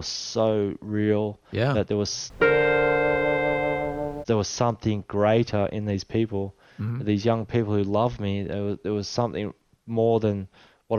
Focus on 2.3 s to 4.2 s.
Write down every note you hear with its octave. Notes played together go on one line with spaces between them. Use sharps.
D3 A#4 C5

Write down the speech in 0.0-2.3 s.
so real Yeah. that there was